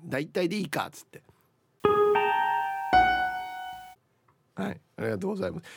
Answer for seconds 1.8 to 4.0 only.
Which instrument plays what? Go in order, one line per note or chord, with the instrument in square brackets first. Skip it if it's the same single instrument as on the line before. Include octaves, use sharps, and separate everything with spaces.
[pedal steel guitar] G#4
G5 A5 A#5
[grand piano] F#5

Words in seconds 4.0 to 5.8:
はい。ありがとうございます。